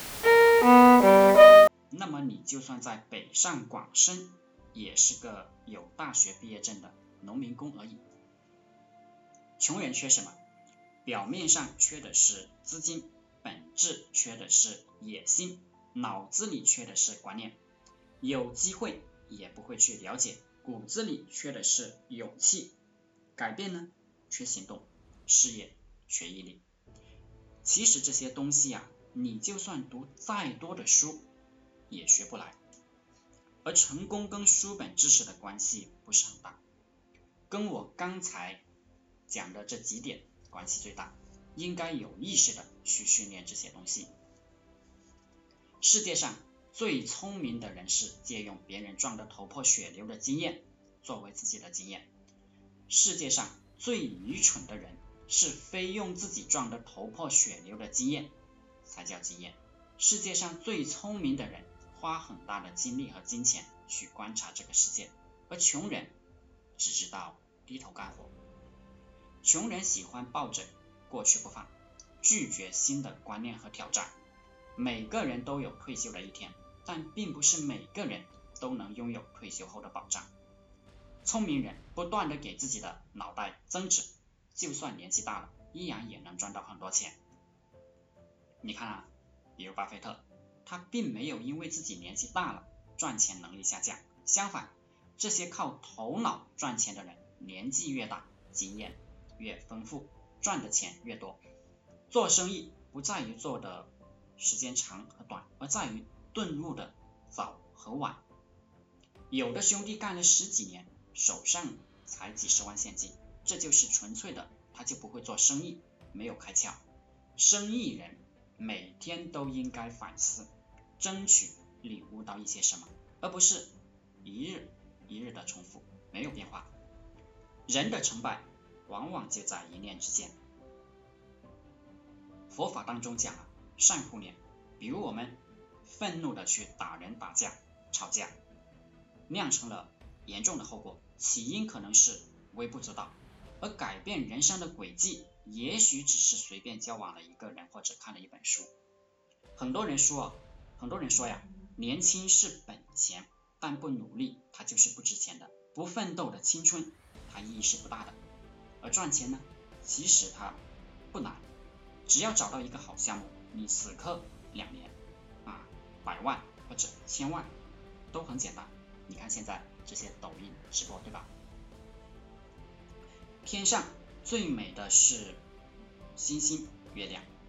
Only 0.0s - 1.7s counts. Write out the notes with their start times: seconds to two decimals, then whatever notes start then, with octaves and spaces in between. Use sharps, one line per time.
0.24 A#4
0.64 B3
1.03 G3
1.37 D#5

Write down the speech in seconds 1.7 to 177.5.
那么你就算在北上广深，也是个有大学毕业证的农民工而已。穷人缺什么？表面上缺的是资金，本质缺的是野心，脑子里缺的是观念。有机会也不会去了解，骨子里缺的是勇气。改变呢，缺行动；事业缺毅力。其实这些东西啊，你就算读再多的书，也学不来。而成功跟书本知识的关系不是很大，跟我刚才讲的这几点关系最大。应该有意识的去训练这些东西。世界上。最聪明的人是借用别人撞得头破血流的经验作为自己的经验。世界上最愚蠢的人是非用自己撞得头破血流的经验才叫经验。世界上最聪明的人花很大的精力和金钱去观察这个世界，而穷人只知道低头干活。穷人喜欢抱着过去不放，拒绝新的观念和挑战。每个人都有退休的一天。但并不是每个人都能拥有退休后的保障。聪明人不断的给自己的脑袋增值，就算年纪大了，依然也能赚到很多钱。你看啊，比如巴菲特，他并没有因为自己年纪大了，赚钱能力下降。相反，这些靠头脑赚钱的人，年纪越大，经验越丰富，赚的钱越多。做生意不在于做的时间长和短，而在于。顿悟的早和晚，有的兄弟干了十几年，手上才几十万现金，这就是纯粹的，他就不会做生意，没有开窍。生意人每天都应该反思，争取领悟到一些什么，而不是一日一日的重复，没有变化。人的成败往往就在一念之间。佛法当中讲了善护念，比如我们。愤怒的去打人、打架、吵架，酿成了严重的后果。起因可能是微不足道，而改变人生的轨迹，也许只是随便交往了一个人或者看了一本书。很多人说，很多人说呀，年轻是本钱，但不努力，它就是不值钱的。不奋斗的青春，它意义是不大的。而赚钱呢，其实它不难，只要找到一个好项目，你死磕两年。啊，百万或者千万都很简单。你看现在这些抖音直播，对吧？天上最美的是星星、月亮，